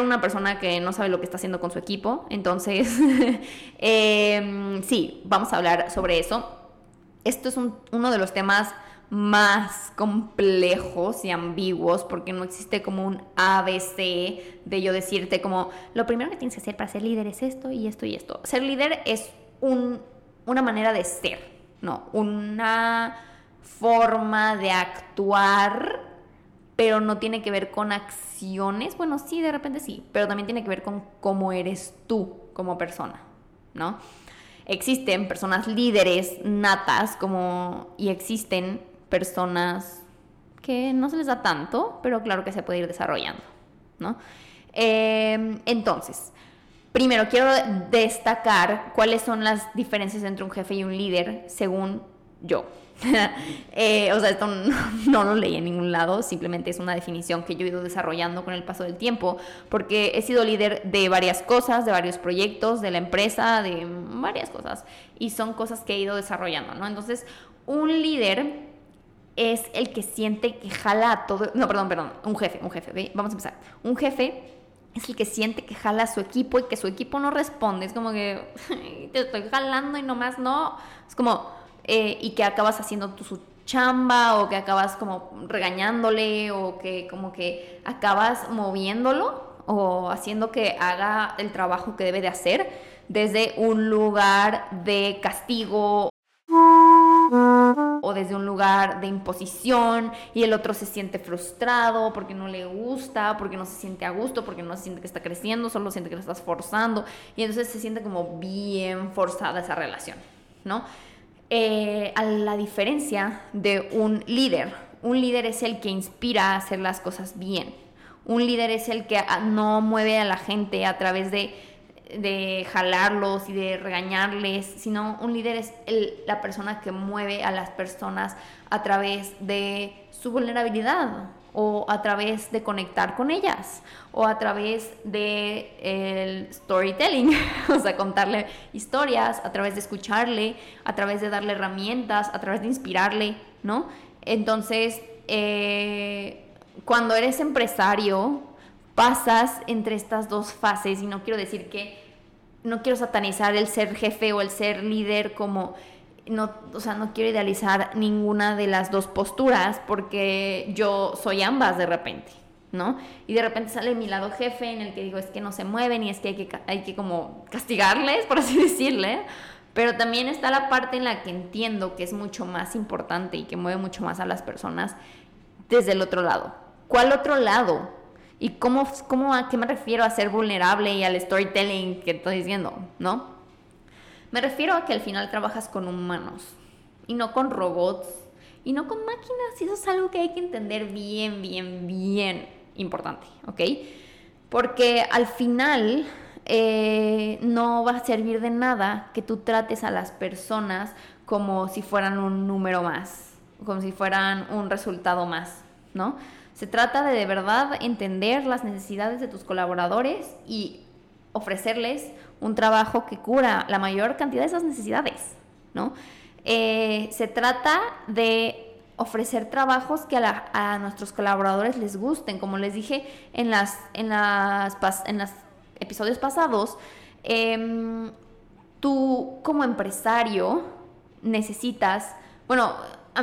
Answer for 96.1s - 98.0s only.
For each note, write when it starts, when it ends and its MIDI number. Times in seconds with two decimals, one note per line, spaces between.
96.49 97.29 64
97.30 97.74 59
97.75 97.96 62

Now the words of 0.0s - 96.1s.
una persona que no sabe lo que está haciendo con su equipo. Entonces, em, sí, vamos a hablar sobre eso. Esto es uno de los temas más complejos y ambiguos porque no existe como un ABC de yo decirte como lo primero que tienes que hacer para ser líder es esto y esto y esto. Ser líder es una manera de ser, ¿no? Una forma de actuar, pero no tiene que ver con acciones. Bueno, sí, de repente sí, pero también tiene que ver con cómo eres tú como persona, ¿no? Existen personas líderes natas como y existen personas que no se les da tanto, pero claro que se puede ir desarrollando, ¿no? Eh, entonces, Primero, quiero destacar cuáles son las diferencias entre un jefe y un líder, según yo. Eh, o sea, esto no, lo leí en ningún lado, simplemente es una definición que yo he ido desarrollando con el paso del tiempo, porque he sido líder de varias cosas, de varios proyectos, de la empresa, de varias cosas, y son cosas que he ido desarrollando, ¿no? Entonces, un líder es el que siente que jala a todo, no, perdón, perdón, un jefe, un jefe, vamos a empezar. Un jefe es el que siente que jala a su equipo y que su equipo no responde. Es como que te estoy jalando y nomás no. Es como, eh, y que acabas haciendo tu, su chamba o que acabas como regañándole o que como que acabas moviéndolo o haciendo que haga el trabajo que debe de hacer desde un lugar de castigo